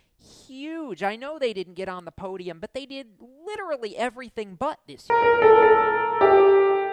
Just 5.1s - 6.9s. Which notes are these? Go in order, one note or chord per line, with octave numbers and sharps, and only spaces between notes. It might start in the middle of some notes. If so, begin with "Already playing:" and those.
Already playing: A#4
A#4
A4
A4
G4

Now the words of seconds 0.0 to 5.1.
huge. I know they didn't get on the podium, but they did literally everything but this